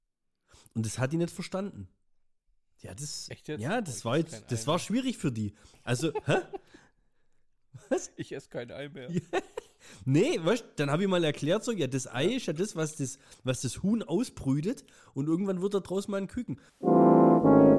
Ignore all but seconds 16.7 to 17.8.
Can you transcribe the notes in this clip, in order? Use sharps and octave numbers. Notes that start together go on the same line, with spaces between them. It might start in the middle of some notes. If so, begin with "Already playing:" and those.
E3 G3 A3 C4 D4 F4
G#1 D#3 A3 C#4